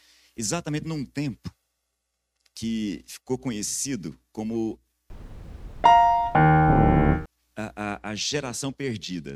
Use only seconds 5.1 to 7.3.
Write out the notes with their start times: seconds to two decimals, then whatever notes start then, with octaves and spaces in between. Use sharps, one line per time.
5.84 F5 A#5
6.35 D#2
6.68 D1